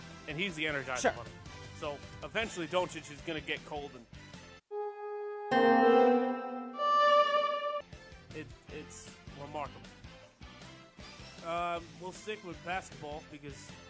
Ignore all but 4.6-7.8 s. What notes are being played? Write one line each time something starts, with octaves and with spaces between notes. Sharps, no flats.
G#4
A#3 C4
B3 E6
D5